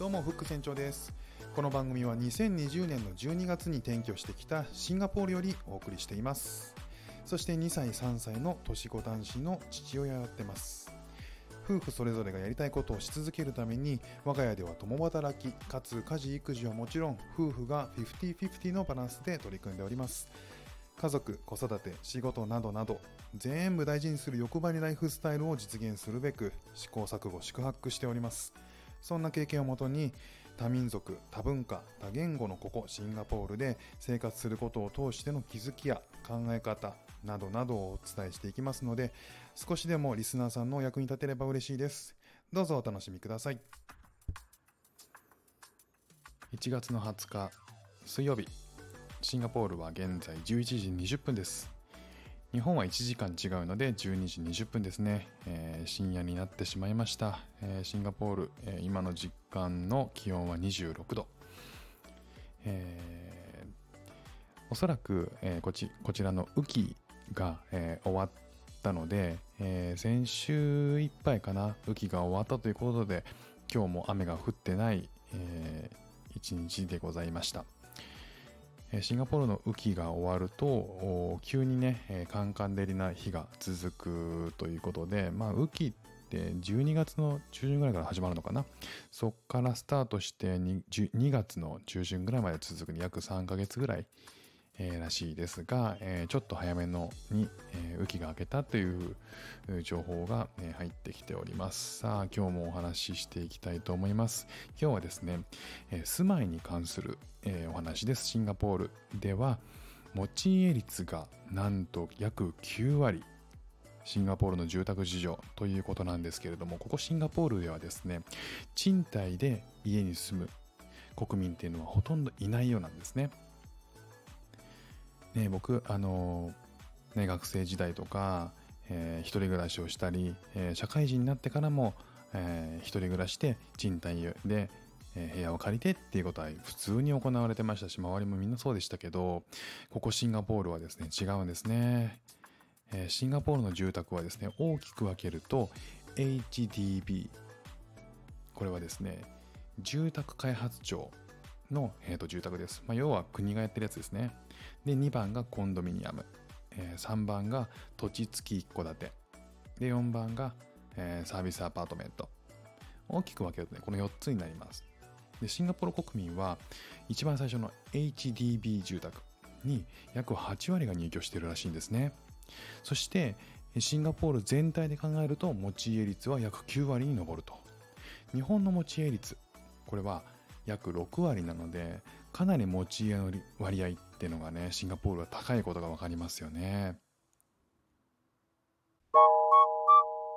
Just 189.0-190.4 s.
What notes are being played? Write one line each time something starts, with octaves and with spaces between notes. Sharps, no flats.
A#4 D#5 G#5 B5 C#6
C#6
D6